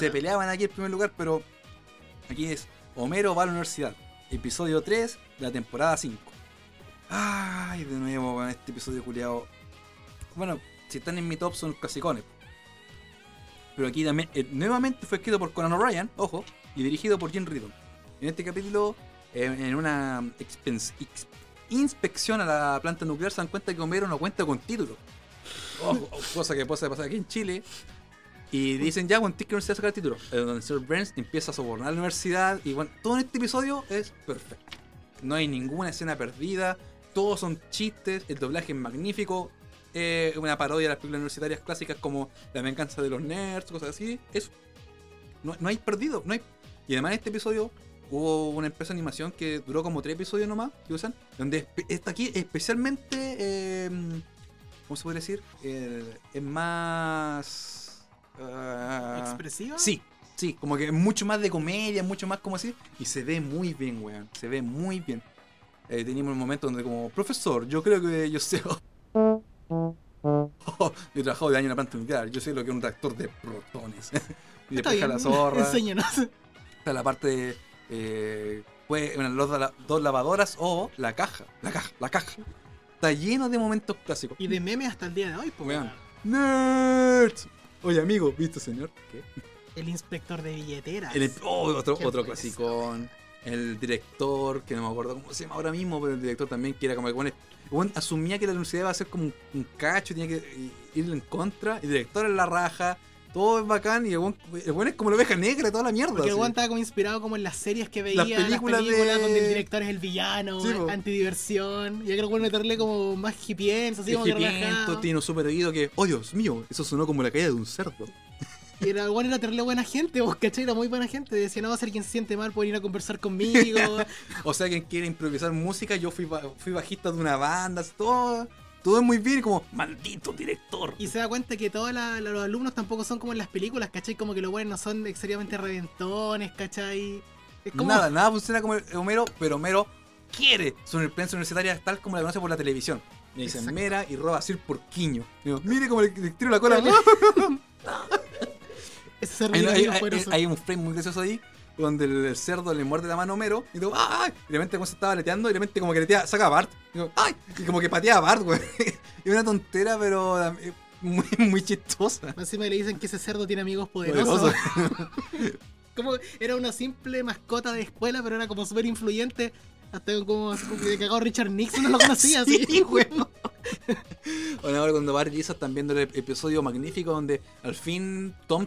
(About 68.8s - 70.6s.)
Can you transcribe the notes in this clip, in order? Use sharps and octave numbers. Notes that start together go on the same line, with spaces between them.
A3
E3
D3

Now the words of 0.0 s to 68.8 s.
se peleaban aquí en primer lugar, pero aquí es Homero va a la universidad. Episodio 3 de la temporada 5. Ay, de nuevo con este episodio culiado. Bueno, si están en mi top son clasicones. Pero aquí también, eh, nuevamente fue escrito por Conan O'Brien, ojo, y dirigido por Jim Riddle. En este capítulo, eh, en una inspección a la planta nuclear, se dan cuenta que Homero no cuenta con título. oh, cosa que puede pasar aquí en Chile. Y dicen, ya, bueno, que universidad sacar el título. Eh, donde el señor Burns empieza a sobornar a la universidad. Y bueno, todo en este episodio es perfecto. No hay ninguna escena perdida. Todos son chistes. El doblaje es magnífico. Eh, una parodia de las películas universitarias clásicas como La venganza de los nerds, cosas así. Es, no, no hay perdido. No hay, y además en este episodio hubo una empresa de animación que duró como tres episodios nomás que usan. Donde está aquí especialmente. eh, ¿Cómo se puede decir? Eh, es más. ah, ¿Expresiva? Sí, sí, como que es mucho más de comedia, mucho más como así. Y se ve muy bien, weón. Se ve muy bien. Eh, teníamos un momento donde como, profesor, yo creo que yo sé,